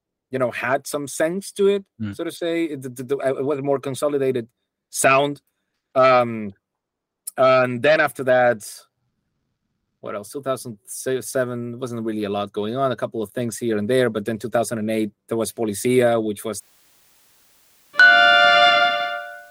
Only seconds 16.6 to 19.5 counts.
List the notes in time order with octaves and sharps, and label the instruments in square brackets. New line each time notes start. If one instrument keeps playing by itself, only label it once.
[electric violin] D5 F5 [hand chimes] F#6